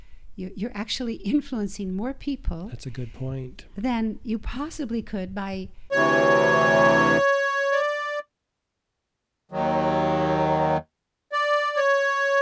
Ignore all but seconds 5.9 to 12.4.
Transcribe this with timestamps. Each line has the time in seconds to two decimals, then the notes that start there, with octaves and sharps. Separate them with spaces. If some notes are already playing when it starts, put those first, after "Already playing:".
5.91 D2 C3 E3 C#5
7.72 D5
9.51 D#2 D#3 F#3
11.32 D5
11.77 C#5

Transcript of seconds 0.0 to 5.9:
you're, you're actually influencing more people That's a good point. than you possibly could by